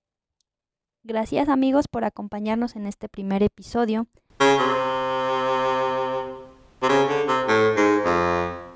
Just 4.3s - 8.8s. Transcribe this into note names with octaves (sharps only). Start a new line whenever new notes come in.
C#3
C3
C3
C#3
D3
C3
A2
G#2
F2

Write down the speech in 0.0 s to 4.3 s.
Gracias amigos por acompañarnos en este primer episodio.